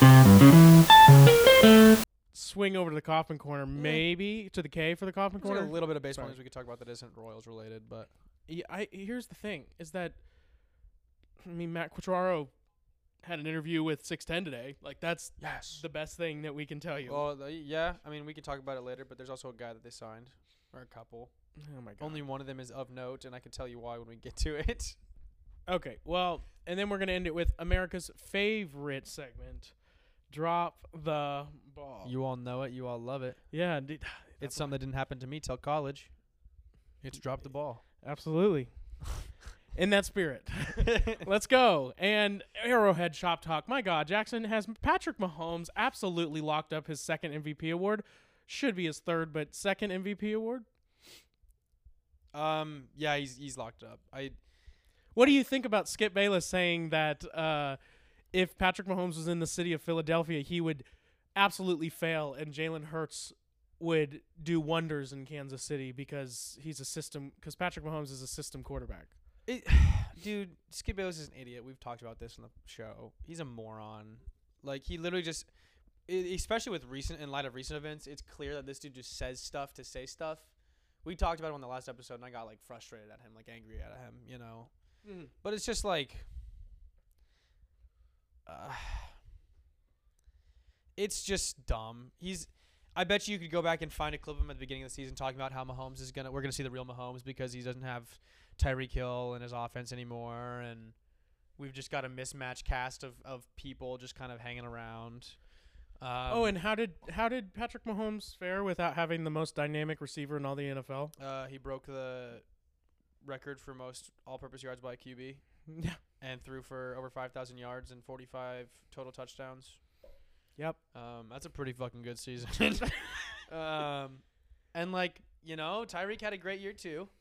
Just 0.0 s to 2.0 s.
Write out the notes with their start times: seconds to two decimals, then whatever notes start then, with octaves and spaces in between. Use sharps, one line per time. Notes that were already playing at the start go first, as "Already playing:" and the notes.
0.02 C3
0.25 G2
0.41 C#3
0.53 E3
0.90 A5
1.08 C#3
1.27 A#4
1.47 C5
1.63 A3